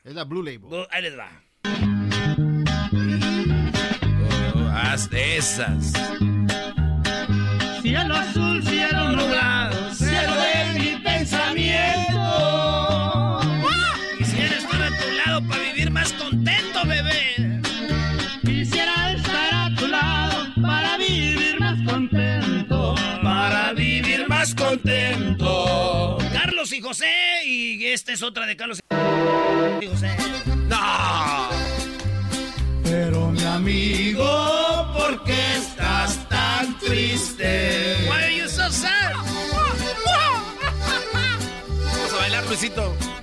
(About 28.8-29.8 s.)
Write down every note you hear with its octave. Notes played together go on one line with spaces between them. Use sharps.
D#3 G3 E4 B4 A#5 E6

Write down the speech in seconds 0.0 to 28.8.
Es la Blue Label. Ahí les va. Oh, haz de esas. Cielo azul, cielo nublado, Quisiera estar a tu lado para vivir más contento, bebé. Quisiera estar a tu lado para vivir más contento. Para vivir más contento. Carlos y José, y esta es otra de Carlos